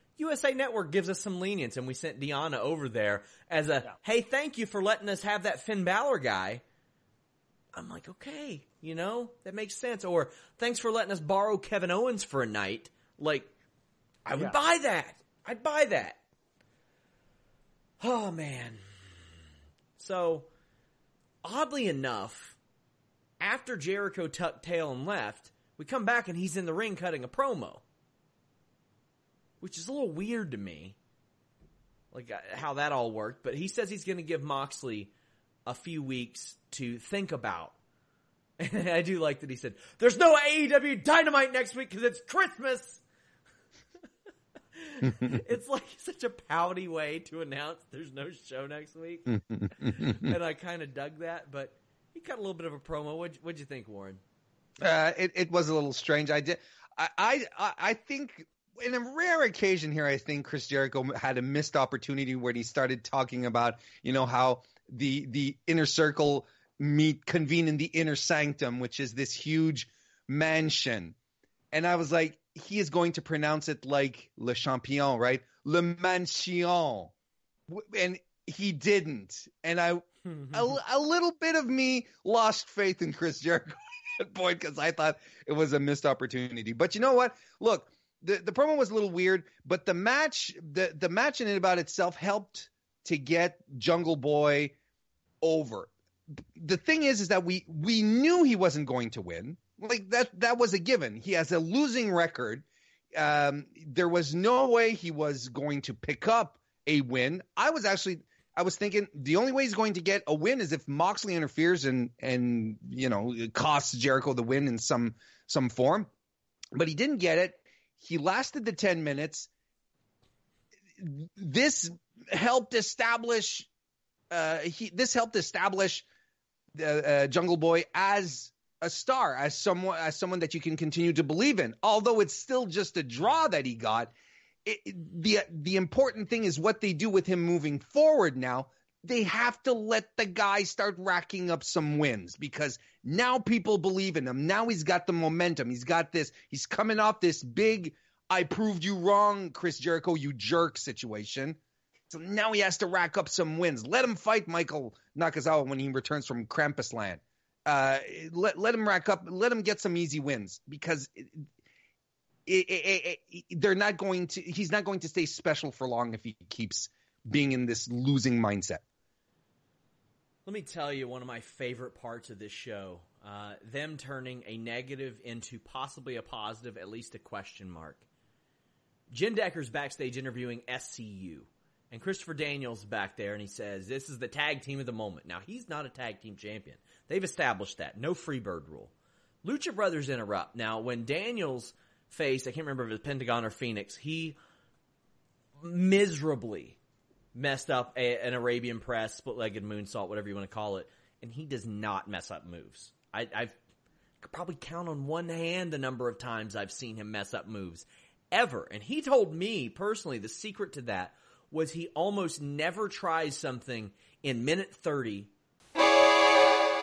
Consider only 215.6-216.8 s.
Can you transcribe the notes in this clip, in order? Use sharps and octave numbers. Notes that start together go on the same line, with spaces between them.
E4 G#4 C#5 D5 F#5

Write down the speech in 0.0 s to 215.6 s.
USA Network gives us some lenience and we sent Deanna over there as a hey, thank you for letting us have that Finn Balor guy. I'm like, okay, you know, that makes sense. Or thanks for letting us borrow Kevin Owens for a night. Like, I would Yeah. buy that. I'd buy that. Oh man. So, oddly enough, after Jericho tucked tail and left, we come back and he's in the ring cutting a promo. Which is a little weird to me. Like uh, how that all worked, but he says he's going to give Moxley a few weeks to think about. And I do like that he said, there's no AEW Dynamite next week because it's Christmas. it's like such a pouty way to announce there's no show next week. and I kind of dug that, but he cut a little bit of a promo. What'd, what'd you think, Warren? Uh, it, it was a little strange. I did. I, I I think in a rare occasion here, I think Chris Jericho had a missed opportunity where he started talking about you know how the the inner circle meet convene in the inner sanctum, which is this huge mansion, and I was like, he is going to pronounce it like Le Champion, right? Le Mansion, and he didn't, and I. a, a little bit of me lost faith in Chris Jericho at that point because I thought it was a missed opportunity. But you know what? Look, the the promo was a little weird, but the match the the match in and about itself helped to get Jungle Boy over. The thing is, is that we we knew he wasn't going to win. Like that that was a given. He has a losing record. Um, there was no way he was going to pick up a win. I was actually I was thinking the only way he's going to get a win is if Moxley interferes and and you know costs Jericho the win in some some form. But he didn't get it. He lasted the 10 minutes. This helped establish uh he this helped establish uh, uh, Jungle Boy as a star, as someone as someone that you can continue to believe in. Although it's still just a draw that he got, it, the the important thing is what they do with him moving forward now. They have to let the guy start racking up some wins because now people believe in him. Now he's got the momentum. He's got this. He's coming off this big "I proved you wrong, Chris Jericho, you jerk" situation. So now he has to rack up some wins. Let him fight Michael Nakazawa when he returns from Krampus Land. Uh, let let him rack up. Let him get some easy wins because it, it, it, they're not going to. He's not going to stay special for long if he keeps being in this losing mindset. Let me tell you one of my favorite parts of this show. Uh, them turning a negative into possibly a positive, at least a question mark. Jen Decker's backstage interviewing SCU. And Christopher Daniels back there and he says, this is the tag team of the moment. Now he's not a tag team champion. They've established that. No freebird rule. Lucha Brothers interrupt. Now when Daniels faced, I can't remember if it was Pentagon or Fenix, he miserably messed up a, an Arabian press, split-legged moonsault, whatever you want to call it, and he does not mess up moves. I, I've could probably count on one hand the number of times I've seen him mess up moves ever. And he told me personally the secret to that was he almost never tries something in minute 30